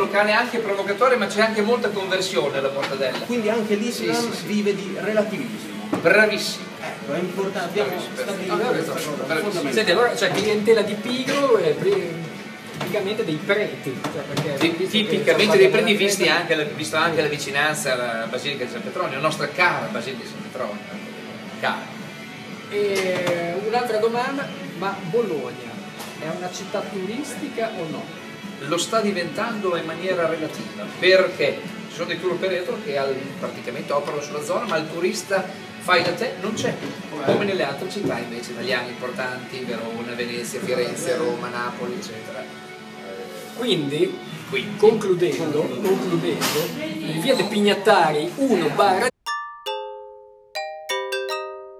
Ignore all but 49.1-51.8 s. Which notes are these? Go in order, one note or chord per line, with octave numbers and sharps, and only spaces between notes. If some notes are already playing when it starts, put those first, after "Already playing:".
A#5 D6 A6
G#4 C5 A5
D#5 G5
G4 C5 B5 A#6 C#7
G4 C5 G6 E7
D#5 A#5 D#6 E7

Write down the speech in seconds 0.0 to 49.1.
locale anche provocatorio, ma c'è anche molta conversione alla mortadella. Quindi anche l'Islam Sì, sì, vive di relativismo. Bravissimo. Ecco, è importante, abbiamo stabilito Vabbè, questa cosa. Senti, allora c'è clientela di pigro e pri- tipicamente dei preti. Cioè Tipicamente dei preti visti anche, la- visto anche la vicinanza alla Basilica di San Petronio, la nostra cara Basilica di San Petronio. Cara. E un'altra domanda, ma Bologna è una città turistica o no? Lo sta diventando in maniera relativa, perché ci sono dei tour operator che al- praticamente operano sulla zona, ma il turista fai da te non c'è, come nelle altre città invece italiane importanti, Verona, Venezia, Firenze, Roma, Napoli, eccetera. Quindi, Quindi, concludendo, concludendo in via De Pignattari 1 barra